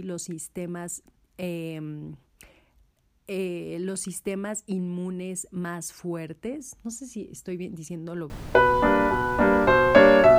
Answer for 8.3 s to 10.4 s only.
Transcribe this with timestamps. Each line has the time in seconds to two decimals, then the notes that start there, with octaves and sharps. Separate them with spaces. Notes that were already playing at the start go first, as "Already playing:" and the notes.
8.54 B2 B4
8.82 G3 A#3 D4
9.11 B2
9.39 G3 A#3 D4
9.67 B2 C5
9.95 G3 A#3 D4 C#5
10.23 B2 E5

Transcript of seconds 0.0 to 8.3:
los sistemas, em, eh, los sistemas inmunes más fuertes, no sé si estoy bien, diciéndolo